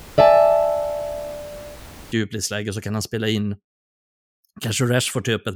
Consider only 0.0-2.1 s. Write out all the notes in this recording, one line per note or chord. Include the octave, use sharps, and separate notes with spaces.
D5 E5 G#5 A5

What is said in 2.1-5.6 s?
djupledsläge, så kan han spela in kanske Rashford till öppet